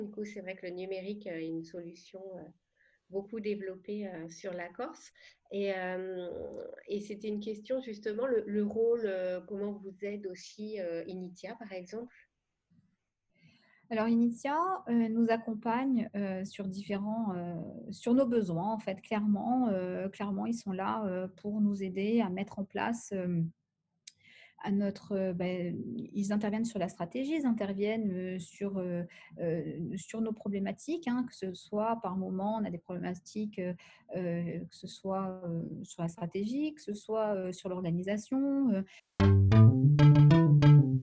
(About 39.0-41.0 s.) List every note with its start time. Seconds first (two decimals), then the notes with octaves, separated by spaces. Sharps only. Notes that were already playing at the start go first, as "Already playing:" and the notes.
39.20 G2
39.52 A2
39.67 C3
39.83 D3
39.99 D3
40.15 D3
40.31 E3
40.47 D3
40.62 D3
40.79 C3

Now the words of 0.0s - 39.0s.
Du coup, c'est vrai que le numérique est une solution beaucoup développée sur la Corse. Et, et c'était une question justement, le, rôle, comment vous aide aussi Initia, par exemple? Alors, Initia euh, nous accompagne euh, sur différents, euh, sur nos besoins, en fait, clairement. clairement, ils sont là pour nous aider à mettre en place à notre, ben, ils interviennent sur la stratégie, ils interviennent sur, sur nos problématiques, hein, que ce soit par moment, on a des problématiques, que ce soit sur la stratégie, que ce soit sur l'organisation.